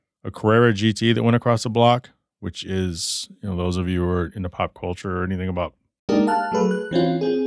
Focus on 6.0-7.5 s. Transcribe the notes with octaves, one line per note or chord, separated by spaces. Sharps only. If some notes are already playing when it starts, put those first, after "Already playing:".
G#3 A#3 D4 D#4 G4 A#4
F5 A5 F6 F#6
F#3 A3 G#4 B4
F#6
E3 C4 C#4 F4
C4 G#4